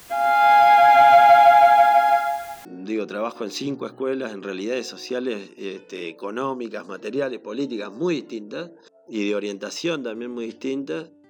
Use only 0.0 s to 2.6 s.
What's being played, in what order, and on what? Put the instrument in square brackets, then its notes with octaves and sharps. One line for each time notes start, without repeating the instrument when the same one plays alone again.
[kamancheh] F5 G#5